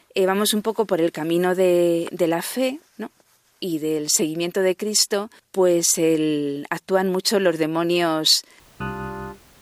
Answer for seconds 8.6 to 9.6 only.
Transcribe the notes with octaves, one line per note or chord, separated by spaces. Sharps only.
C2 G3 D4 F4 D#6 F#6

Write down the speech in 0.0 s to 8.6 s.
eh, vamos un poco por el camino de, de la fe, ¿no? y del seguimiento de Cristo, pues el, actúan mucho los demonios